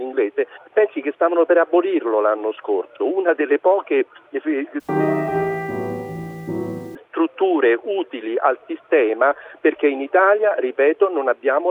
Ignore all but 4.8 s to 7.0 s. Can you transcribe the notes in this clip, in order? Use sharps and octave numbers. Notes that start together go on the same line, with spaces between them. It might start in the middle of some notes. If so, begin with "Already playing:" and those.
D#3 F#3 G4
D#5
E5
A1 G4
A2 F#3 B3 E4
A1
A2 F#3 B3 E4